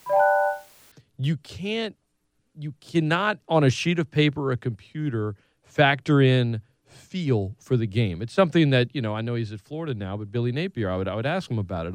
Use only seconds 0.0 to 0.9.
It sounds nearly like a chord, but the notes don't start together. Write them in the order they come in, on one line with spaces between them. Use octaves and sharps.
B5 D5 G5 A5 F#6